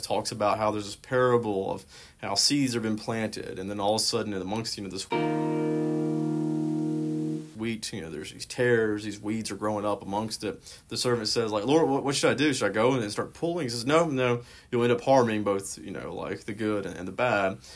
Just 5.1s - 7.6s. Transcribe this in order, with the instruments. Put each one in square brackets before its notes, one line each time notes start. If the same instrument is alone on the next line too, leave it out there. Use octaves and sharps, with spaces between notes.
[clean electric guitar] D#3 A#3 F4 A#4